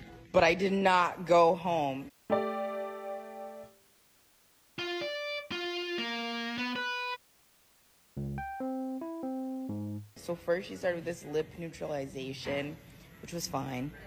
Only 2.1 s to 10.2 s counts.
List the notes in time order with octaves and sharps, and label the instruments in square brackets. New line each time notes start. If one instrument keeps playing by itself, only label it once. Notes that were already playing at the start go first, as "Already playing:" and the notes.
[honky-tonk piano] A3 G4 D5
[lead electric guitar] F4
D5
F4
A#3
B3
B4
[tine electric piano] C#2
G5
C4
E4
C4
G#2